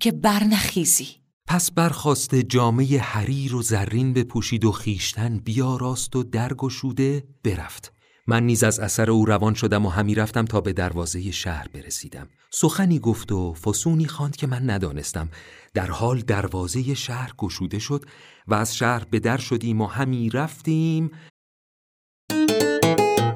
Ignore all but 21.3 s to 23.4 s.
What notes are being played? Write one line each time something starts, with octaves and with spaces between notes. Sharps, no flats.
D#4
A3
D4
E3
G#4
A#2